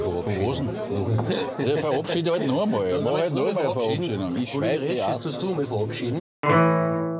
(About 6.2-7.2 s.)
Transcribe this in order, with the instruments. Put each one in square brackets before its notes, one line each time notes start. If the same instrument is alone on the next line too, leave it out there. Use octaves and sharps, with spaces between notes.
[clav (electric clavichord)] D3
[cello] A2 [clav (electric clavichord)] E3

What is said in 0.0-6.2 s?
Verabschieden. Was denn? Ich verabschiede halt noch einmal. Ich mache halt noch einmal eine Verabschiedung. Ich schweife ja. ist, dass du mal verabschieden.